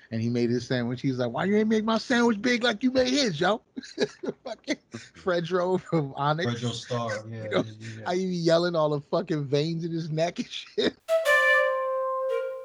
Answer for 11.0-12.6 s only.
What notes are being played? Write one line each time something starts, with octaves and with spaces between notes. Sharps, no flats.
E5
C5 D5
A#4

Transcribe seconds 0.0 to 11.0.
And he made his sandwich. He's like, Why you ain't make my sandwich big like you made his, yo? fucking Fredro from Onyx. Fredro Starr. Yeah. You know, yeah. I be yelling all the fucking veins in his neck and shit.